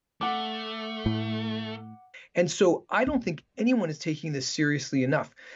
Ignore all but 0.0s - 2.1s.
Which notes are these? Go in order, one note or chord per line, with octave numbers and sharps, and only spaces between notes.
A3 F#5 D6
A2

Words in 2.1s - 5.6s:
And so I don't think anyone is taking this seriously enough.